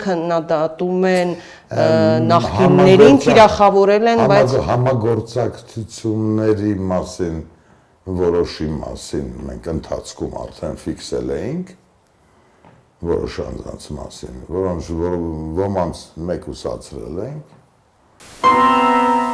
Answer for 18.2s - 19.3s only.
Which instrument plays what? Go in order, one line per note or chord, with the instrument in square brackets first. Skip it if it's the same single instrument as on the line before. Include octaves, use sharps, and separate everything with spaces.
[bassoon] B3 [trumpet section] C4 E5 A#5 [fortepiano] C6